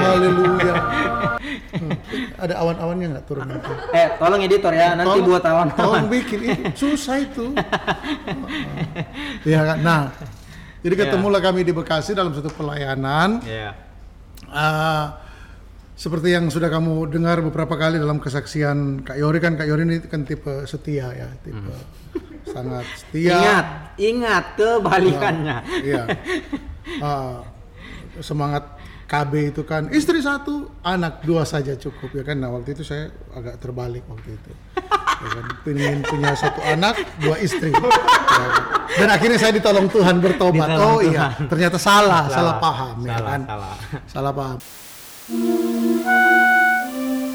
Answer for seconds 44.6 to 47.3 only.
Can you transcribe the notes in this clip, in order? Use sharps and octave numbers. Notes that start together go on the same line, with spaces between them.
A#3 E4 F4
F#5
C4 D5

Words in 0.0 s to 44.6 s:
Haleluya. Hmm. Ada awan-awannya nggak turun nanti? Eh tolong editor ya nanti Tolong- buat Tolong awan-awan. bikin ini susah itu. Iya kan? Nah, jadi Ya. ketemulah kami di Bekasi dalam satu pelayanan. Iya. Ah, seperti yang sudah kamu dengar beberapa kali dalam kesaksian Kak Yori kan Kak Yori ini kan tipe setia ya, tipe sangat setia. Ingat, ingat kebalikannya. Iya. Ah, semangat KB itu kan istri satu, anak dua saja cukup ya kan. Nah waktu itu saya agak terbalik waktu itu. Ya kan, pengen punya satu anak, dua istri. Ya kan. Dan akhirnya saya ditolong Tuhan bertobat. Ditolong oh iya, Tuhan. ternyata salah, salah, paham ya salah, kan. salah. Salah paham.